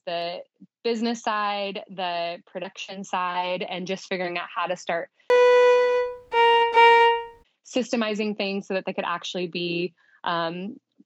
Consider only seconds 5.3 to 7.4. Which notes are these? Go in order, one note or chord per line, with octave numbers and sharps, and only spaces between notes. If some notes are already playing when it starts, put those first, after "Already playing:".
Already playing: B4
A#4
A#4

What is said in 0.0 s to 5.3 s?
the business side the production side and just figuring out how to start